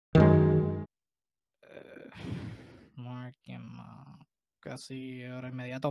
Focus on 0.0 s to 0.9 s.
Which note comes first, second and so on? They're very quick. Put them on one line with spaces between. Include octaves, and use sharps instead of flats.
D#3 F#2 G#3